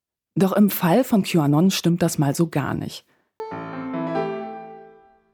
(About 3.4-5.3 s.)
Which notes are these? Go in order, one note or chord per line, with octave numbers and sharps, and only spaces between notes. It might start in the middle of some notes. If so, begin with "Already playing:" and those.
Already playing: A4
A1
C4
E3
E4
A3 G4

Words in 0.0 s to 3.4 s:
Doch im Fall von QAnon stimmt das mal so gar nicht.